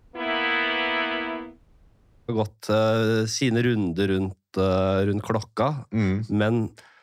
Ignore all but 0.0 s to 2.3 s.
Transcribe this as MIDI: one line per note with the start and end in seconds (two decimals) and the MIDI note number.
0.16 1.50 58
0.16 1.50 59
0.16 1.50 64